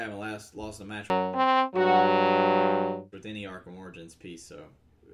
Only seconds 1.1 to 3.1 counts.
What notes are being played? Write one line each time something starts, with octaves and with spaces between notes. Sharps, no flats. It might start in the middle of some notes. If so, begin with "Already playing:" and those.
Already playing: F#2 F#3
C4
G2 F#3 F#4